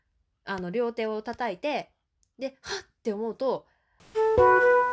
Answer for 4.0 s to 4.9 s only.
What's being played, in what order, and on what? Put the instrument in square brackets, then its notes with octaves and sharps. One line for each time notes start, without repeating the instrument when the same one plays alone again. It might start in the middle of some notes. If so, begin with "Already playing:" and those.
[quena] A4
[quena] F#4 [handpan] B4
[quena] B4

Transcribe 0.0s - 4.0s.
あの、両手を叩いて、で、はっって思うと、